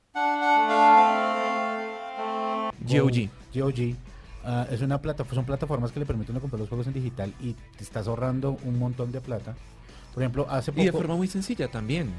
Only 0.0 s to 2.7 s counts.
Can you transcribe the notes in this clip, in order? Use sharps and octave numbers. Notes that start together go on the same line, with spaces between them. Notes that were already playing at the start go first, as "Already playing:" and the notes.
D4 F#5
F#5
A3
F5
C4 F5
A3
C4
A3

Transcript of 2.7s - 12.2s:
GOG. GOG, ah, es una plata, son plataformas que le permiten comprar los juegos en digital y te estás ahorrando un montón de plata. Por ejemplo, hace poco Y de forma muy sencilla también.